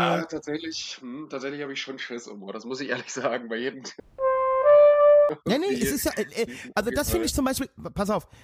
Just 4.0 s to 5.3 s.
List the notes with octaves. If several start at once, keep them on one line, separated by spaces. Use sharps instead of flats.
C5
D5
D5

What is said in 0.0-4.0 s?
Ja, tatsächlich, hm, tatsächlich habe ich schon Schiss um, das muss ich ehrlich sagen, bei jedem.